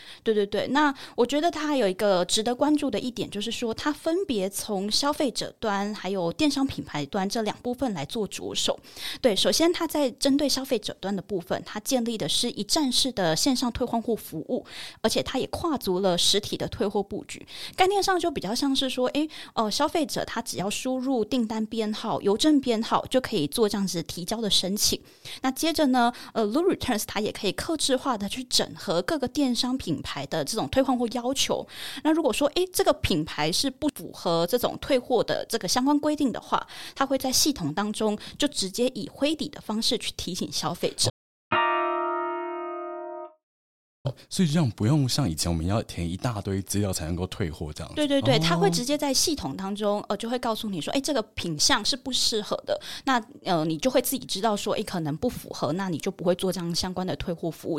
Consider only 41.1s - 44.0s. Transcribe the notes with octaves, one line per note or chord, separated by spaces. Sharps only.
D#4 F4 E5 A#5 D6